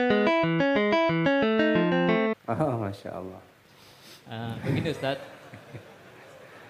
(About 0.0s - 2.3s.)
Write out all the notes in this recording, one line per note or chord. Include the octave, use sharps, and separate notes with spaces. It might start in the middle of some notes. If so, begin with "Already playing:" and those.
Already playing: B3
G#3
E4
E3
C#4
G#3
E4
E3
C#4
A3
D#4
F3
C4
A3